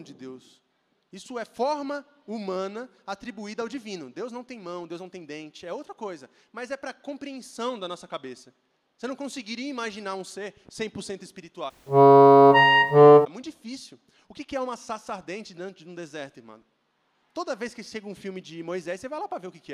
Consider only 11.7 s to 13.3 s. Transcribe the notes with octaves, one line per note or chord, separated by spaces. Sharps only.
C#3
A#5
D3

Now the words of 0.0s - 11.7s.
de Deus. Isso é forma humana atribuída ao divino. Deus não tem mão, Deus não tem dente, é outra coisa, mas é para compreensão da nossa cabeça. Você não conseguiria imaginar um ser 100% espiritual.